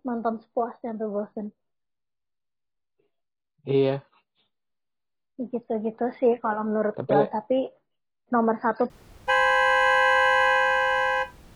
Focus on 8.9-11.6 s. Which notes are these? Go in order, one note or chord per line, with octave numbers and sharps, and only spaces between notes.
C5 G#5 B5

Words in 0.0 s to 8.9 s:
nonton sepuasnya sampai bosen. Iya, Gitu-gitu sih kalau menurut tapi gue. Tapi nomor satu